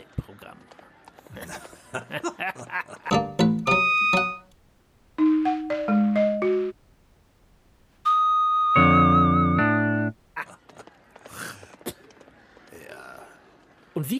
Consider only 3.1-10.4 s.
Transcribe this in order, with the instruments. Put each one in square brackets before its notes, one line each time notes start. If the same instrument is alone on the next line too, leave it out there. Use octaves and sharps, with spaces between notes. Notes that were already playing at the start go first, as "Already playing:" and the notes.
[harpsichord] G2 D3 A#3
A1 B4
[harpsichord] C3 F#3 [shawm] D#6
[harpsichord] F#3 F#5
[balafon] D#4
F#5
D5
G#3
D#5
F#4
[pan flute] D#6
[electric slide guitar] F2 D3 C#5
A2 D4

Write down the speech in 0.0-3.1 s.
im Programm.